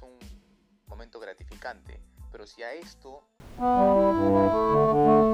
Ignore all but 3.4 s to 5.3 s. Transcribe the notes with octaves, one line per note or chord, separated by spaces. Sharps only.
B3
G3
E4
G2
E4
A3
D3
D3
A3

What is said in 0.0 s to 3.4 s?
un momento gratificante, pero si a esto